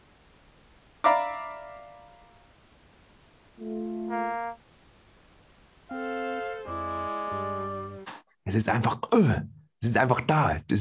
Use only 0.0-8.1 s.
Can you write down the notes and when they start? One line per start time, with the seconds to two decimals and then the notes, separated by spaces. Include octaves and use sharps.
1.04 D5 E5 F5 A#5 B5 D6
3.59 A3 F4
4.09 A#3
5.91 C4 A4 C5 F5
6.68 F2 G#3 E4 D5
7.32 G2 G3